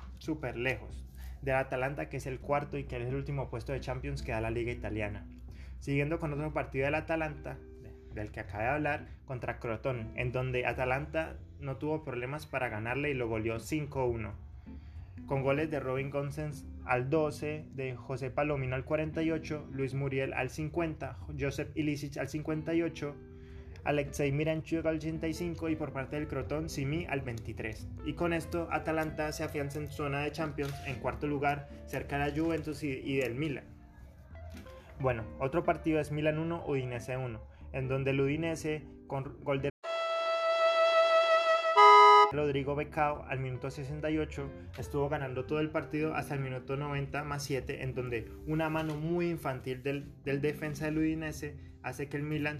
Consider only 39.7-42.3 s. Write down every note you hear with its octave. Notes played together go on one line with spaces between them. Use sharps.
E5
G#4 B5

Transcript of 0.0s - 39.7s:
súper lejos del Atalanta que es el cuarto y que es el último puesto de Champions que da la liga italiana. Siguiendo con otro partido del Atalanta, del que acabé de hablar, contra Crotón, en donde Atalanta no tuvo problemas para ganarle y lo goleó 5-1. Con goles de Robin Gonsens al 12, de José Palomino al 48, Luis Muriel al 50, Joseph Ilicic al 58, Alexei Miranchuk al 85 y por parte del Crotón Simi al 23. Y con esto Atalanta se afianza en zona de Champions en cuarto lugar cerca de Juventus y del Milan. Bueno, otro partido es Milan 1, Udinese 1 en donde el Udinese, con gol de